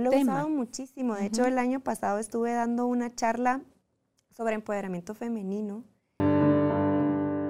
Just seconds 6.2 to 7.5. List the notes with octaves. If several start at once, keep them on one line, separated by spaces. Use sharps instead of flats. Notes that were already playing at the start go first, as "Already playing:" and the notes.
Already playing: G2 D3
D3
G2
D3